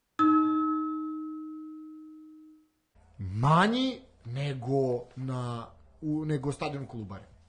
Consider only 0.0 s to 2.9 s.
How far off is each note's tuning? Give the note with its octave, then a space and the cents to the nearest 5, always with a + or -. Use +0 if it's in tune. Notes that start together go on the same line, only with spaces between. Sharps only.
D#4 +0 E6 -40